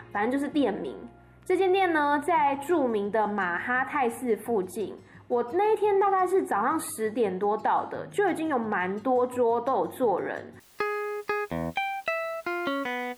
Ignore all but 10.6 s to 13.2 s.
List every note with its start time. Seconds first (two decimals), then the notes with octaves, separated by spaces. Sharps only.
10.80 G#4
11.29 G#4
11.51 E2
11.77 G5
12.08 E5
12.46 F4
12.67 C#4
12.85 B3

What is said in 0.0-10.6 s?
反正就是店名。这间店呢，在著名的马哈泰寺附近。我那一天大概是早上十点多到的，就已经有蛮多桌都有坐人，